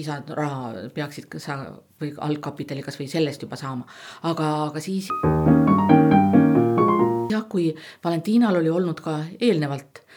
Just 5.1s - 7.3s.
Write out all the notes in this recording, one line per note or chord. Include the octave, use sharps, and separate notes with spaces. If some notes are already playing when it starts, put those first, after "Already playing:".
Already playing: D#6
D#2
D#3 A#3 C#4
G2 C#6
A#5
D#3 A#3 C#4 G5
G2 G5
D#3 A#3 C#4
A#2
F3 G#3 C#6
C6
A#2 A#5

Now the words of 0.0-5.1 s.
isa, et raha peaksid sa või algkapitali kasvõi sellest juba saama. aga, aga siis